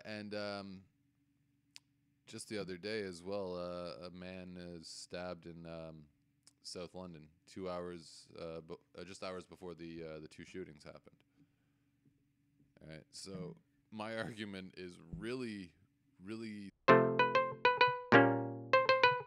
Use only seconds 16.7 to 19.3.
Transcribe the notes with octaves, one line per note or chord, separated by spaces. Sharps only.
C3 F3 A3 C5
B4
C5
B4
B4
A#2 G3 A#3 C#4
C5
C5
B4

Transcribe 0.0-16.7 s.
and um, just the other day as well, uh, a man is stabbed in um, South London, two hours, uh, b- uh, just hours before the uh, the two shootings happened. All right, so my argument is really, really